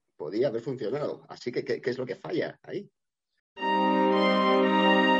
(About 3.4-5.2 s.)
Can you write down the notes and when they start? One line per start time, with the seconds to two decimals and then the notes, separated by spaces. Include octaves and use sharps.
3.60 G3 C4 D#4 A#5
4.13 C6
4.65 A#5